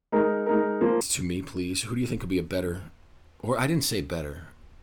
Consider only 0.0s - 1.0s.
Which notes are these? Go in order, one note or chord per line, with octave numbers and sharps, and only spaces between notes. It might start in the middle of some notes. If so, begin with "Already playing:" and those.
G#3 D#4 A#4
G#3 D#4 A#4
F3 A#3 F4